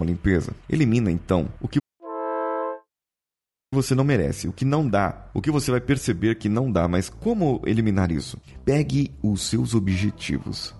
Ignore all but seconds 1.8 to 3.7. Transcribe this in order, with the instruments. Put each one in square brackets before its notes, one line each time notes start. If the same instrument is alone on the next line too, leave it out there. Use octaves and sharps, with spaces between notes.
[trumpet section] E4 A4 C5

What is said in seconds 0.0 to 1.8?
limpeza. Elimina então o que